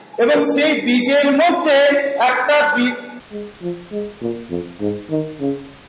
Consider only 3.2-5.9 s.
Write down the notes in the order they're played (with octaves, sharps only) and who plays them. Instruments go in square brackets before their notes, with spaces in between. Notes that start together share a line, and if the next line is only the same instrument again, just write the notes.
[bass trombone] G#3
F3
G#3
A#2
F2
G#2
D#3
C#3